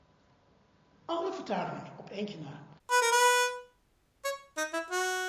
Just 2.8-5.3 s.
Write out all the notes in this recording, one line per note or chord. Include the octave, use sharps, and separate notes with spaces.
B4
A#4
B4
C#5
D#4
E4
F#4